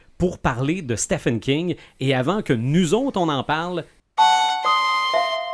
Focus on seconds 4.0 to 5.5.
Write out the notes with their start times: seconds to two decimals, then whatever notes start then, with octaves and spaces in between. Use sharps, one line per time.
4.18 F#5 A5 C#6
4.65 D5 C6 D#6
5.14 E5 F5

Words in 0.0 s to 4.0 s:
pour parler de Stephen King. Et avant que nous autres, on en parle,